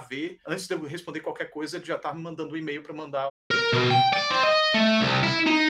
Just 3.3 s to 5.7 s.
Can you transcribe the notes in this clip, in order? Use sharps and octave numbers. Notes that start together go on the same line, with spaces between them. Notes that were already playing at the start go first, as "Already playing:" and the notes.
A#4
B2
G5
D5
C4
D#5
A3
C2
E4
D#4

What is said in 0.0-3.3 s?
ver. Antes de eu responder qualquer coisa, ele já estava me mandando um e-mail para mandar